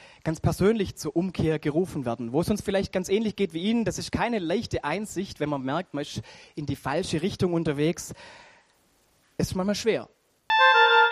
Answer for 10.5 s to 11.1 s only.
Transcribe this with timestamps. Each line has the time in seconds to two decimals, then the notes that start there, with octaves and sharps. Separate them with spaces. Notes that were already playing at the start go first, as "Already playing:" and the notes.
Already playing: A5
10.60 C5
10.74 A#4
10.90 A#4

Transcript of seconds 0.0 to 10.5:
ganz persönlich zur Umkehr gerufen werden, wo es uns vielleicht ganz ähnlich geht wie Ihnen. Das ist keine leichte Einsicht, wenn man merkt, man ist in die falsche Richtung unterwegs. Es ist manchmal schwer